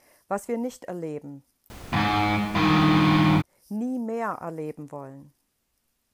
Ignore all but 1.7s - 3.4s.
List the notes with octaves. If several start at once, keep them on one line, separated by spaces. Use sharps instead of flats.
D#2 G#2
G2 D#3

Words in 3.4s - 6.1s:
nie mehr erleben wollen.